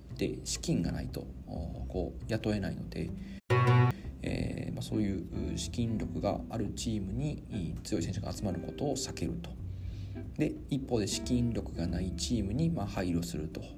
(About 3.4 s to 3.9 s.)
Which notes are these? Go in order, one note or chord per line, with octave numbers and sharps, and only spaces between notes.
B2
B2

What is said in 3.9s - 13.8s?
えーまあ、そういう資金力があるチームに強い選手が集まることを避けると。で一方で資金力がないチームにまあ配慮すると